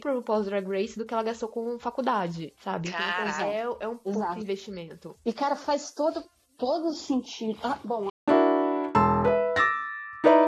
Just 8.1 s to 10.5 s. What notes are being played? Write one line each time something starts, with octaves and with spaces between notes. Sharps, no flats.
D4 E4 F#4 A#4
E1 A5 C6 E6
B4 E5
D6 E6 A6 A#6
D#4 E4 B4 D5 E5 A#5